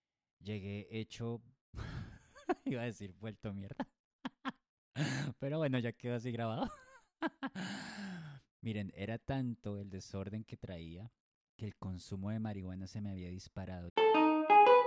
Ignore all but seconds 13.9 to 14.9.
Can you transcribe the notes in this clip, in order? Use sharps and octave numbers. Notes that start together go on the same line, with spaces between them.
A4
D#4
G#4
B4